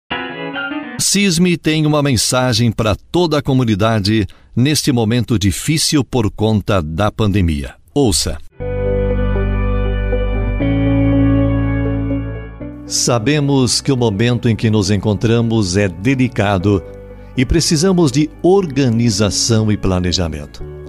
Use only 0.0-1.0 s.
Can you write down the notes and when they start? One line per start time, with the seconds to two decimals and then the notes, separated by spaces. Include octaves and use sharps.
0.11 C4 F4 F#4 B4 G#5
0.29 E3 C#4 G#4 B4
0.54 C#4 G5 F6
0.71 D4 D#4
0.83 A#3 B3 C5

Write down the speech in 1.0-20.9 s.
CISME tem uma mensagem para toda a comunidade neste momento difícil por conta da pandemia. Ouça. Sabemos que o momento em que nos encontramos é delicado e precisamos de organização e planejamento,